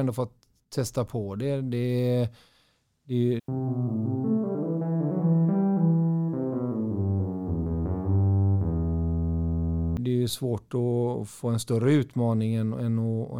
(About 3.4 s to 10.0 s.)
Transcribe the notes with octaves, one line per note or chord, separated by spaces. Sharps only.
C3
B2
A2
C3
A3
G3
D3
E3
E3
D3
F#3
E3
G3
E3
C3
B2
A2
G2
F#2
E2
E2
F#2
G2
E2